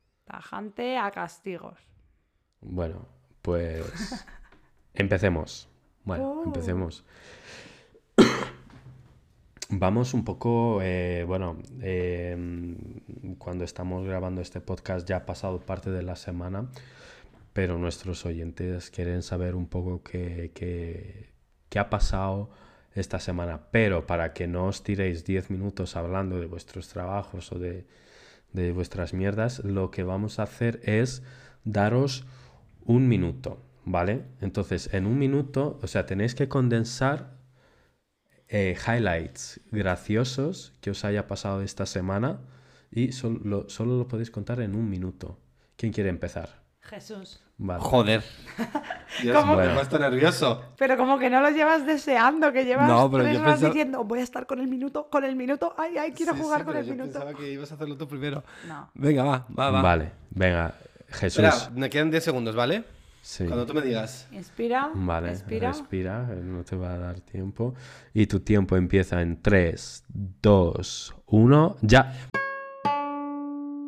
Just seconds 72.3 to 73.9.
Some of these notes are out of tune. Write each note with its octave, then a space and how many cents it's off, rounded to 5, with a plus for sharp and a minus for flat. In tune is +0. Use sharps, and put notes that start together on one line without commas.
C#5 -25
D4 -35